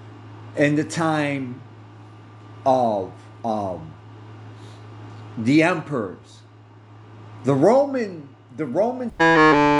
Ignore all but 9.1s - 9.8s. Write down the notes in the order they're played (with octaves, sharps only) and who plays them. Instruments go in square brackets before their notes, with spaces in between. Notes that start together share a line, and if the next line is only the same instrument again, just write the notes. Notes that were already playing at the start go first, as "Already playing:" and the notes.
[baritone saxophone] E3
D#3
D3